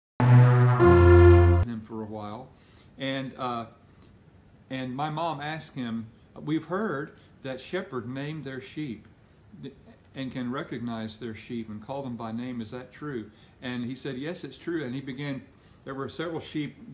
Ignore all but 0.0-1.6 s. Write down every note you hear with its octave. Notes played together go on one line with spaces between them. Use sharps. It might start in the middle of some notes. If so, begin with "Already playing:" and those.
B2
F2 F4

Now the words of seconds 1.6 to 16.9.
him for a while, and, uh, and my mom asked him, We've heard that shepherd named their sheep and can recognize their sheep and call them by name. Is that true? And he said, Yes, it's true. And he began there were several sheep